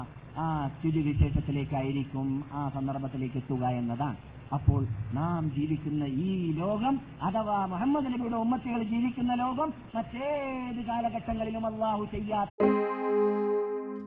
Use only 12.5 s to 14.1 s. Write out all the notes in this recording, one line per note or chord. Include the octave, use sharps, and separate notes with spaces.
G#3 C4 G#4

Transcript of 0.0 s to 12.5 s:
ആ സ്ഥിതിവിശേഷത്തിലേക്കായിരിക്കും ആ സന്ദർഭത്തിലേക്ക് എത്തുക എന്നതാണ്. അപ്പോൾ നാം ജീവിക്കുന്ന ഈ ലോകം അഥവാ മുഹമ്മദ് നബിയുടെ ഉമ്മത്തികൾ ജീവിക്കുന്ന ലോകം മറ്റേത് കാലഘട്ടങ്ങളിലും അള്ളാഹു ചെയ്യാത്ത